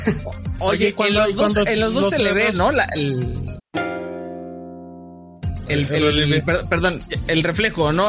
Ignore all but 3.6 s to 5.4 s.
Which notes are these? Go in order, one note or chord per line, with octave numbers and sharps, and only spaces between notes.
F2 E4 F4 G4 A4 F5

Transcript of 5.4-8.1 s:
el, el, perdón, el reflejo, ¿no?